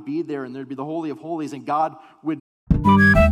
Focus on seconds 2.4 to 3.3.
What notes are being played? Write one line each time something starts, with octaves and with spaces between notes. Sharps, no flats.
D#3 D4
G2 G3 B5 D6
G#6
D#2 G#3 E5 G5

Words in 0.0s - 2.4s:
be there and there'd be the Holy of Holies and God would